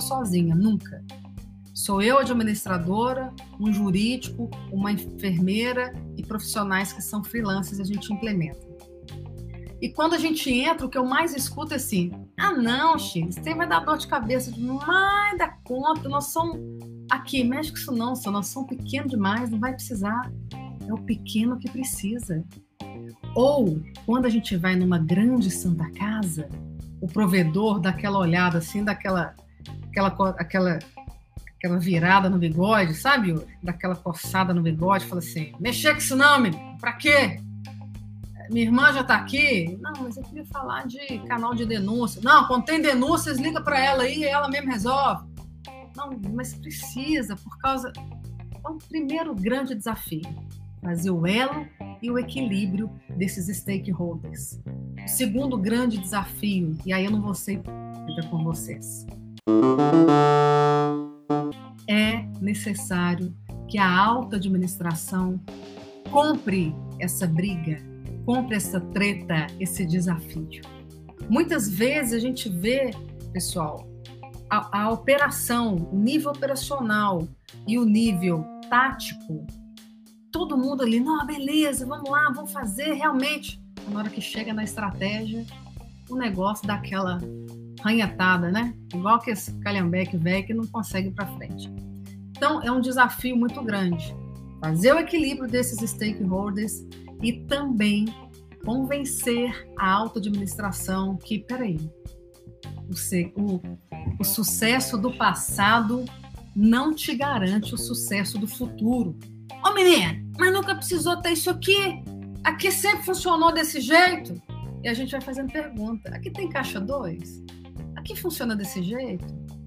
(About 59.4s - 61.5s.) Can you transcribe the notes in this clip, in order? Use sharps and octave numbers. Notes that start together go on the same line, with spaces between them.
A2
C3
D3
E3
D3
D3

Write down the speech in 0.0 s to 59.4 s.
sozinha, nunca. Sou eu administradora, um jurídico, uma enfermeira e profissionais que são freelancers a gente implementa. E quando a gente entra, o que eu mais escuto é assim: ah, não, X, você vai dar dor de cabeça demais da conta, nós somos. Aqui, mexe com isso não, nós somos pequeno demais, não vai precisar. É o pequeno que precisa. Ou quando a gente vai numa grande santa casa, o provedor dá aquela olhada assim, daquela aquela, aquela, aquela virada no bigode, sabe? Daquela coçada no bigode, fala assim: mexer com isso não, menino, pra quê? Minha irmã já tá aqui? Não, mas eu queria falar de canal de denúncia. Não, quando tem denúncias, liga para ela aí e ela mesmo resolve. Não, mas precisa, por causa. É o primeiro grande desafio fazer o elo e o equilíbrio desses stakeholders. O segundo grande desafio, e aí eu não vou ser com vocês,